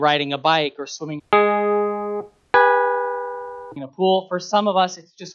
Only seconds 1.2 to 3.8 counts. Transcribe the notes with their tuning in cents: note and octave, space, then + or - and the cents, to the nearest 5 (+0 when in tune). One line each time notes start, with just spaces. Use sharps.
G#3 -10 G#4 +0
G4 +35 B4 -15 G#5 +0